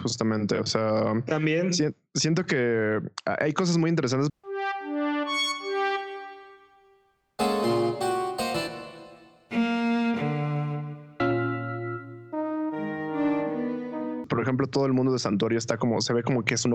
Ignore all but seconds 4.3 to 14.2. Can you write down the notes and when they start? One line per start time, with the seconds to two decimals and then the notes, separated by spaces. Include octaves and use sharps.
4.46 G4
4.83 D4
5.26 C#6
5.63 G4
7.39 G#3 A#3 C#4 G#4 A4 F#5
7.63 A#2 C#3 C6
8.01 F#4 G4 F#5
8.38 A#3 C5 D#5 F#5 A#5
8.54 E3 D4 E4 D5
9.50 A#3
10.16 D3
11.20 A#2 C#4 F4 E6 F6 B6
12.33 D#4
12.72 D#3 G#3 A#4
13.10 D4
13.49 B3
13.92 D#4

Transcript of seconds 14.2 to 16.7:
Por ejemplo, todo el mundo de Santorio está como se ve como que es un